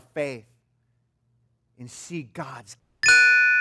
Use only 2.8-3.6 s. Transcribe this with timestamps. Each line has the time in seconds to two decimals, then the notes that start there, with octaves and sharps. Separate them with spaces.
3.03 A6
3.06 D#7
3.08 F#6
3.11 D7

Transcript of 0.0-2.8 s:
faith, and see God's